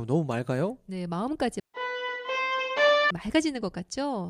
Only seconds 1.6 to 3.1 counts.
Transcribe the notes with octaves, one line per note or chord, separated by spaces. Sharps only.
B4
C5
D5